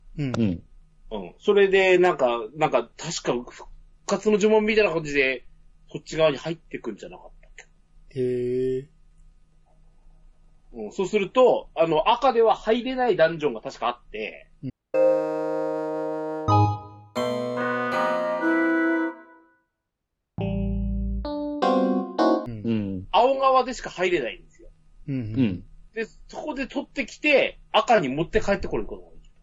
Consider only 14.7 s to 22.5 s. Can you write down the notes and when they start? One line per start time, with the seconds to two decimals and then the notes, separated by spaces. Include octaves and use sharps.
14.94 D#3 C5
16.48 G#2 G#5 B5 D#6
17.16 B2 A3 C6
17.57 B3 F#4 C5
17.92 F3 A#3 C4 G4 D#5
18.41 E4 B4
20.38 A1 G3
21.25 D4
21.62 G3 B3 C4 F4 F#4 C5
22.18 A#3 C#4 D#4 E4 F#4 C5